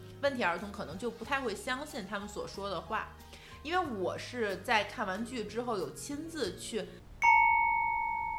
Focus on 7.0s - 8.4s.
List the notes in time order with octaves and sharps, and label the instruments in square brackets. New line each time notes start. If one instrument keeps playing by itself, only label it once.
[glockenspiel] A5 A#5 C#7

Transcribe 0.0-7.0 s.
问题儿童可能就不太会相信他们所说的话。因为我是在看完剧之后有亲自去